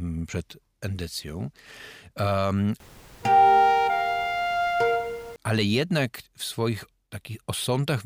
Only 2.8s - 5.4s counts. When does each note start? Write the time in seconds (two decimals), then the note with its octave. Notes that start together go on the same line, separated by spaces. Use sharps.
3.25 G4 A#4
3.90 F5
4.80 A#4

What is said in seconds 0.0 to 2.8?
przed endecją. Um,